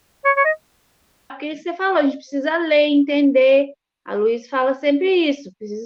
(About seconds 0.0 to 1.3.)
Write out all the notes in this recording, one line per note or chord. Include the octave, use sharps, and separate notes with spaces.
C#5
C#5
D#5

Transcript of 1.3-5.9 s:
porque você falou, a gente precisa ler, entender, a Luiz fala sempre isso, precisa